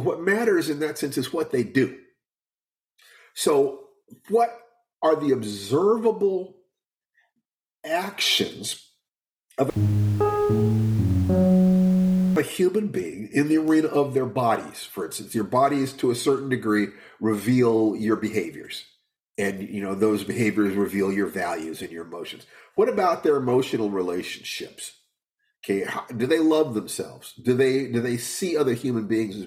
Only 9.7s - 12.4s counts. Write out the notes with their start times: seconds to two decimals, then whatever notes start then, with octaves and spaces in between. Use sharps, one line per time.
9.76 G#2
10.21 G#4
10.49 A2
10.99 F#2
11.29 F#3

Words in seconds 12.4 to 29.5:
a human being in the arena of their bodies? For instance, your bodies to a certain degree reveal your behaviors. And you know those behaviors reveal your values and your emotions. What about their emotional relationships? Okay, how, do they love themselves? Do they do they see other human beings as